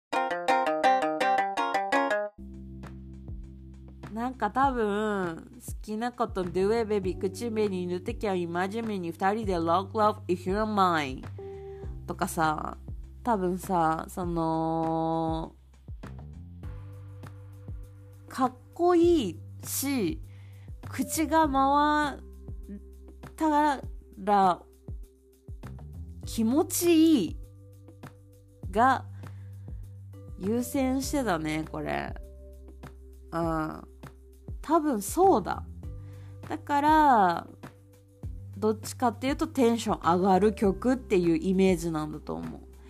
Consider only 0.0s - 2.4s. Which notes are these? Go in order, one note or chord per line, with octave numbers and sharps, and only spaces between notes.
C4 F4 A#4
F3
C4 F4 A#4
D#3
G3 C4 G4
D#3
G3 C4 G4
G3
C#4 F4 A#4
G3
C#4 F4 A#4
G#3